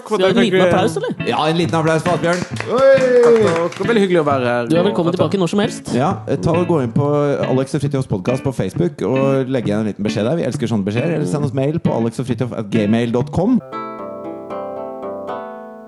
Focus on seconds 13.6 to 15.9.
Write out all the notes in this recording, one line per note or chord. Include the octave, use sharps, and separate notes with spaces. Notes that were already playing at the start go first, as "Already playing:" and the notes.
Already playing: C3
A3 E4
G2
E3
G2 C4
A3
G2
A3 B3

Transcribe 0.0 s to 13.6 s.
Skal vi ha en liten applaus, eller? Ja, en liten applaus for Asbjørn! Takk, var veldig hyggelig å være her. Du er velkommen tilbake når som helst. Ja, eh, ta og Gå inn på Alex og Fridtjofs podkast på Facebook og legge igjen en liten beskjed der. Vi elsker sånne beskjeder. Eller send oss mail på alexogfridtjof.gmail.com.